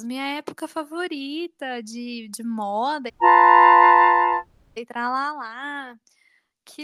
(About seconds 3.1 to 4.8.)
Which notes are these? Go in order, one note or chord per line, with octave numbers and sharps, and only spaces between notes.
F4 B4 A5 A#5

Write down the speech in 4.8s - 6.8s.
e tralalá. Que